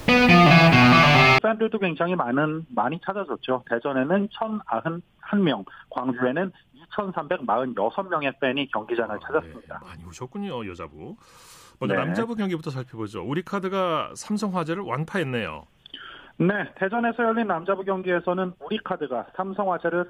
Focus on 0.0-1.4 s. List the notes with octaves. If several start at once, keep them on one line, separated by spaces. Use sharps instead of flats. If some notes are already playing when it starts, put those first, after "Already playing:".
B3
F3
D3
E3
B2
E3
D3
C3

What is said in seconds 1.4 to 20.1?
팬들도 굉장히 많은 많이 찾아줬죠. 대전에는 1,091명, 광주에는 2,346명의 팬이 경기장을 아, 찾았습니다. 네. 많이 오셨군요, 여자부. 먼저 네. 남자부 경기부터 살펴보죠. 우리 카드가 삼성화재를 완파했네요. 네, 대전에서 열린 남자부 경기에서는 우리 카드가 삼성화재를